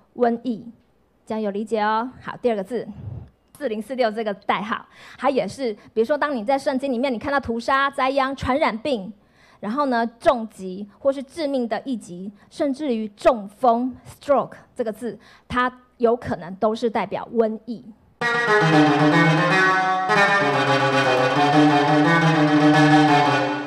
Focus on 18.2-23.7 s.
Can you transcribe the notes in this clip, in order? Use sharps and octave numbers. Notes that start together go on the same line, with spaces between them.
A#3
A#3
G#3
D#3
D3
C#3
D3
E3
D#3
F3
F#3
G#3
G3
G3
C#3
C3
C3
C3
C3
B2
C3
C3
C#3
D3
C#3
D3
E3
D#3
D3
D3
C#3
D3
D3
D3
C#3
C3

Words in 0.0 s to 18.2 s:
瘟疫，这样有理解哦。好，第二个字四零四六这个代号，它也是，比如说，当你在圣经里面你看到屠杀、灾殃、传染病，然后呢，重疾或是致命的一疾，甚至于中风 （stroke） 这个字，它有可能都是代表瘟疫，